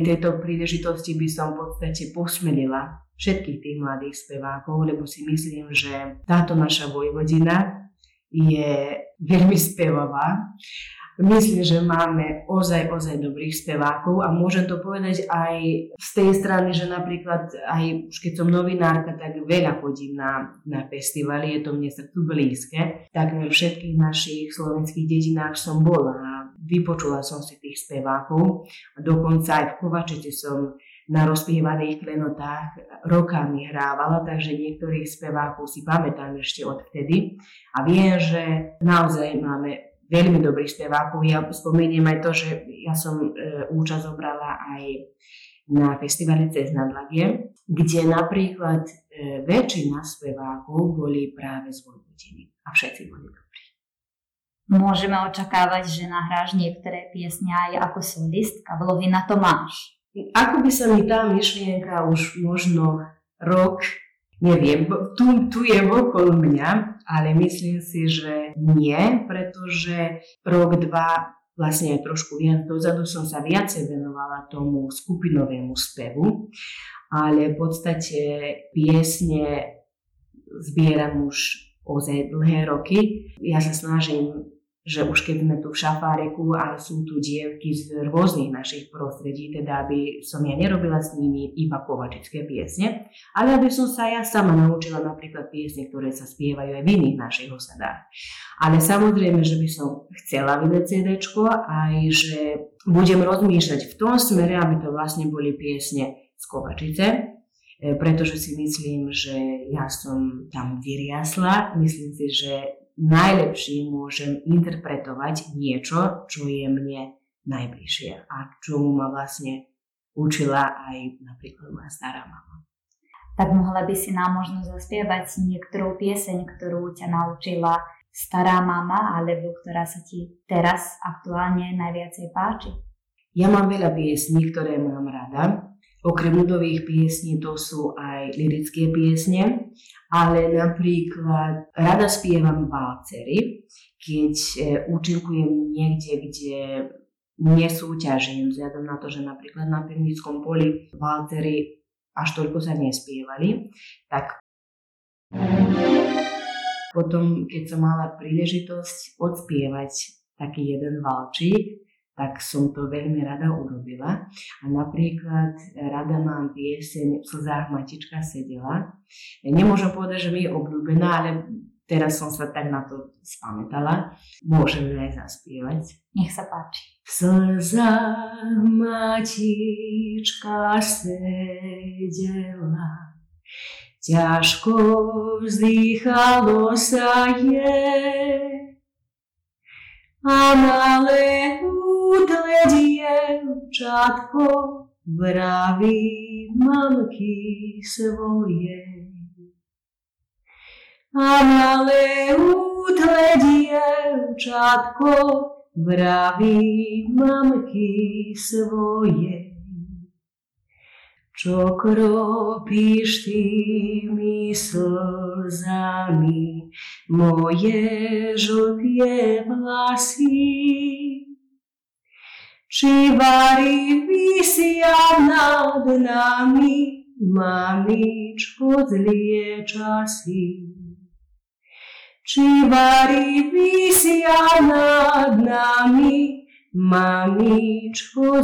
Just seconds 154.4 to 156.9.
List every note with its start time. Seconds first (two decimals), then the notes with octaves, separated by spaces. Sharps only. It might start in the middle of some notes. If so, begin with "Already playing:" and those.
155.30 F#2 A#2 F#3 G3
155.66 C4 D4 D#4 F4 G4 D5
156.01 D#5 G5 B6
156.32 F#5 G#6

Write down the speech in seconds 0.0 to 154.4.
tejto príležitosti by som v podstate posmelila všetkých tých mladých spevákov, lebo si myslím, že táto naša vojvodina je veľmi spevavá. Myslím, že máme ozaj, ozaj dobrých spevákov a môžem to povedať aj z tej strany, že napríklad aj už keď som novinárka, tak veľa chodím na, na festivaly, je to mne srdcu blízke. Takmer v všetkých našich slovenských dedinách som bola vypočula som si tých spevákov. Dokonca aj v Kovačici som na rozpievaných klenotách rokami hrávala, takže niektorých spevákov si pamätám ešte odvtedy. A viem, že naozaj máme veľmi dobrých spevákov. Ja spomeniem aj to, že ja som e, účasť zobrala aj na festivale Cez nadlagie, kde napríklad e, väčšina spevákov boli práve z Vojvodiny a všetci boli dobrí. Môžeme očakávať, že nahráš niektoré piesne aj ako solistka. Vlohy na to máš? Ako by sa mi tá myšlienka už možno rok Neviem, tu, tu je okolo mňa, ale myslím si, že nie, pretože rok, dva, vlastne aj trošku viac dozadu som sa viacej venovala tomu skupinovému spevu, ale v podstate piesne zbieram už ozaj dlhé roky. Ja sa snažím že už keď sme tu v šafáreku a sú tu dievky z rôznych našich prostredí, teda aby som ja nerobila s nimi iba kovačické piesne, ale aby som sa ja sama naučila napríklad piesne, ktoré sa spievajú aj v iných našich osadách. Ale samozrejme, že by som chcela vydať CD, aj že budem rozmýšľať v tom smere, aby to vlastne boli piesne z Kovačice, e, pretože si myslím, že ja som tam vyriasla. Myslím si, že najlepšie môžem interpretovať niečo, čo je mne najbližšie a čomu ma vlastne učila aj napríklad moja stará mama. Tak mohla by si nám možno zaspievať niektorú pieseň, ktorú ťa naučila stará mama, alebo ktorá sa ti teraz aktuálne najviacej páči? Ja mám veľa piesní, ktoré mám rada. Okrem ľudových piesní to sú aj lirické piesne ale napríklad rada spievam valcery, keď e, účinkujem niekde, kde nesúťažím, vzhľadom na to, že napríklad na pivnickom poli valcery až toľko sa nespievali, tak